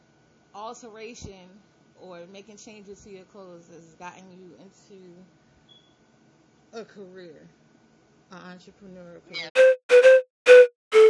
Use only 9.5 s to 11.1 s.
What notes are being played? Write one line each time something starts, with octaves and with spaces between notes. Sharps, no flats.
C5
B4
C5
B4
A4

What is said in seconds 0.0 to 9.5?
alteration or making changes to your clothes has gotten you into a career, an entrepreneur Yeah.